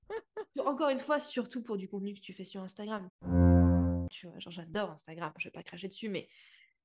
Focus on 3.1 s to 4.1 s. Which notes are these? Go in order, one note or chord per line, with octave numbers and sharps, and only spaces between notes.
F2